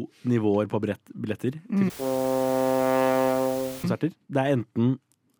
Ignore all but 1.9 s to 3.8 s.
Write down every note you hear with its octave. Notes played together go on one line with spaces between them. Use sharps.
C3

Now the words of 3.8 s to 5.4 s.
konserter. Det er enten